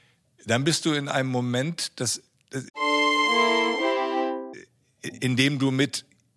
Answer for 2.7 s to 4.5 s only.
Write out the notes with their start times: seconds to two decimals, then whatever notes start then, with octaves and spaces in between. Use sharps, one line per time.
2.80 D4 A4 C6
3.30 A#3 E4 A4
3.80 C4 E4 G4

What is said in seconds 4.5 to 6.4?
in dem du mit,